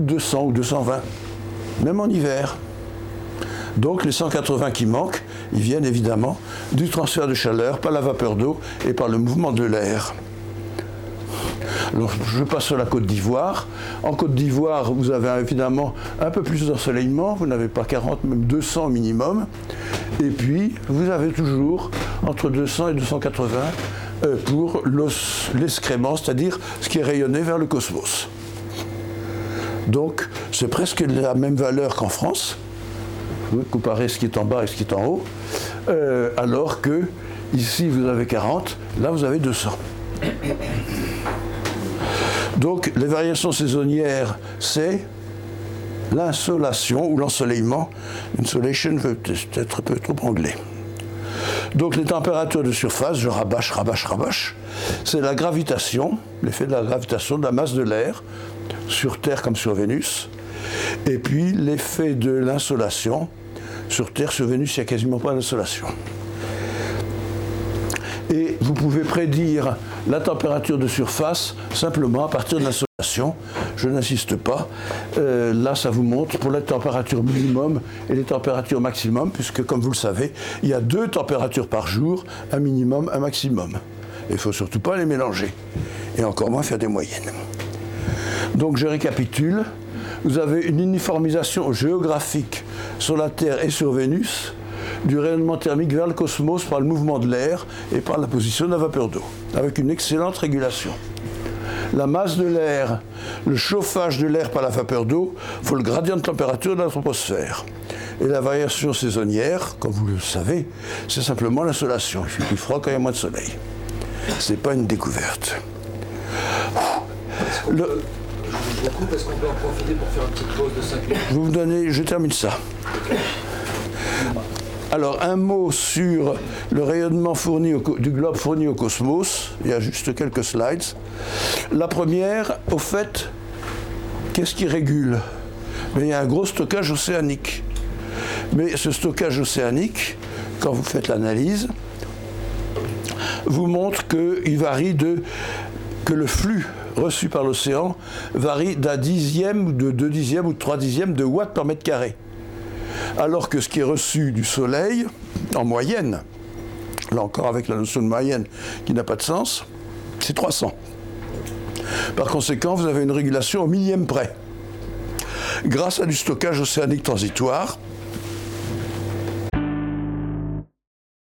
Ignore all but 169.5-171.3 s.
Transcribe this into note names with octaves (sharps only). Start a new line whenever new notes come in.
G#1 B2 D4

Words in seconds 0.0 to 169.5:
de 200 ou 220, même en hiver. Donc les 180 qui manquent, ils viennent évidemment du transfert de chaleur par la vapeur d'eau et par le mouvement de l'air. Je passe sur la Côte d'Ivoire. En Côte d'Ivoire, vous avez évidemment un peu plus d'ensoleillement, vous n'avez pas 40, même 200 minimum. Et puis, vous avez toujours entre 200 et 280 euh, pour l'excrément, c'est-à-dire ce qui est rayonné vers le cosmos. Donc, c'est presque la même valeur qu'en France, vous comparez ce qui est en bas et ce qui est en haut, euh, alors que ici vous avez 40, là vous avez 200. Donc les variations saisonnières, c'est l'insolation ou l'ensoleillement. Insolation peut être un peu trop anglais. Donc les températures de surface, je rabâche, rabâche, rabâche, c'est la gravitation, l'effet de la gravitation de la masse de l'air sur Terre comme sur Vénus, et puis l'effet de l'insolation. Sur Terre, sur Vénus, il n'y a quasiment pas d'insolation. Et vous pouvez prédire la température de surface simplement à partir de l'insolation. Je n'insiste pas. Euh, là, ça vous montre pour les températures minimum et les températures maximum, puisque comme vous le savez, il y a deux températures par jour, un minimum, un maximum. Il ne faut surtout pas les mélanger, et encore moins faire des moyennes. Donc je récapitule. Vous avez une uniformisation géographique sur la Terre et sur Vénus du rayonnement thermique vers le cosmos par le mouvement de l'air et par la position de la vapeur d'eau, avec une excellente régulation. La masse de l'air, le chauffage de l'air par la vapeur d'eau, faut le gradient de température de l'atmosphère. Et la variation saisonnière, comme vous le savez, c'est simplement l'insolation. Il fait plus froid quand il y a moins de soleil. Ce n'est pas une découverte. Le... Je vous coupe, qu'on peut en profiter pour faire une petite pause de 5 minutes vous donner, je termine ça. Alors, un mot sur le rayonnement fourni du globe fourni au cosmos. Il y a juste quelques slides. La première, au fait, qu'est-ce qui régule? Il y a un gros stockage océanique. Mais ce stockage océanique, quand vous faites l'analyse, vous montre varie de. que le flux reçu par l'océan varie d'un dixième, ou de deux dixièmes ou de trois dixièmes de watts par mètre carré alors que ce qui est reçu du Soleil, en moyenne, là encore avec la notion de moyenne qui n'a pas de sens, c'est 300. Par conséquent, vous avez une régulation au millième près. Grâce à du stockage océanique transitoire,